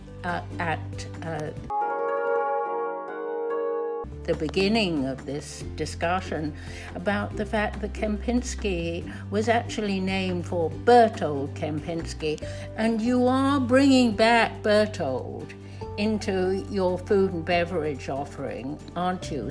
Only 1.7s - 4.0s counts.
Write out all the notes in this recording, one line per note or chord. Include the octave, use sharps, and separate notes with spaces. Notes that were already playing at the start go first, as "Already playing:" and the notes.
Already playing: C#4 G#4
F#3 A#3 D#4 A#4
C#5
A#4
C#5
A#4
G#3 C#4 C#5
A#4
F#3 A#3 D#4
G#3 D#4 F#5
G#3 D#4 C#5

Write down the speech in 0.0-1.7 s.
uh, at uh,